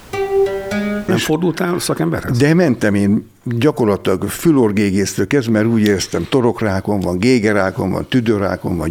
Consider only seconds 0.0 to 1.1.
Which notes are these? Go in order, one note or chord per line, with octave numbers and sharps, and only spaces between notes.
G4
G3
G#3